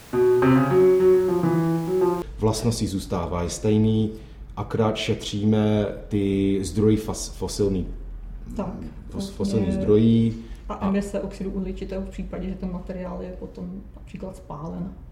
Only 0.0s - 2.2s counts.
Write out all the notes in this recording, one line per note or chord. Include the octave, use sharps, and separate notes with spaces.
B2
C3
C#3
F#3
F#3
F#3
F3
E3
F#3
F3